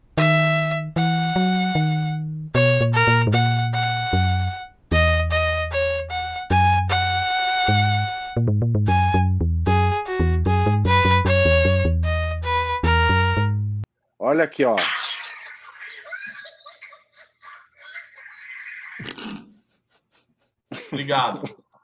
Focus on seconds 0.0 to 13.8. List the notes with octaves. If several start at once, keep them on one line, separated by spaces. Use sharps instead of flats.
D#3 E5
E3 F#5
F#3
D#3
B2 C#5
A#2
A#4
A#2
G#2
A#2 F#5
F#5
F#2
E2 D#5
D#5
C#5
F#5
F#2 G#5
F#5
G#2
A#2
G#2
A#2
G#2
F#2 G#5
F#2
E2
F#2 G#4
F#4
E2
F#2 G#4
G#2
F#2 B4
F#2
F#2 C#5
E2
F#2
E2
D#5
B4
E2 A#4
F#2
G#2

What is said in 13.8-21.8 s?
Olha aqui, ó. Obrigado.